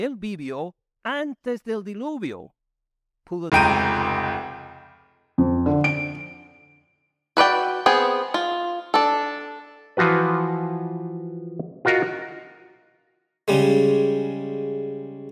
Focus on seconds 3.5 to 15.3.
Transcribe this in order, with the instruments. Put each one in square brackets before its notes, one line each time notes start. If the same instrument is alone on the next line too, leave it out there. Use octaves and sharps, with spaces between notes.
[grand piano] F1 C#2 G5 A#5 D#7
[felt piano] F2
D3
D7
[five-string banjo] F#4 B4 D5 G5
B3 C4 G#4 G5
F4
D4 A4
[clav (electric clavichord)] E3 F3 F4 F#4 B4
F4 F#4 A#4 D#5
[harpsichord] C#3 G3 G#3